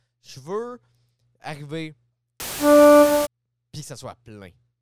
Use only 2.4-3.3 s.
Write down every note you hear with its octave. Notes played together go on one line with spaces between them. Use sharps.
D4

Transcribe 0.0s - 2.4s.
Je veux arriver